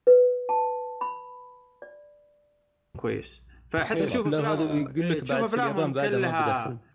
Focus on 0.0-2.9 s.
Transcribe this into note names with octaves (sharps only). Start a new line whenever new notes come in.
B4
A5
B5
D5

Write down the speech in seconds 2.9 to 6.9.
كويس فحتى تشوف هذه افلامهم يقول لك تشوف أفلامهم كلها